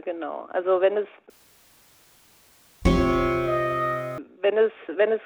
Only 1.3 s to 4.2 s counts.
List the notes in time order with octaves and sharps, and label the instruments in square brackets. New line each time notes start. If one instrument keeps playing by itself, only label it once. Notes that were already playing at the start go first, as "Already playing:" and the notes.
[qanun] C3 C#5 [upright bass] F4
[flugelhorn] D#5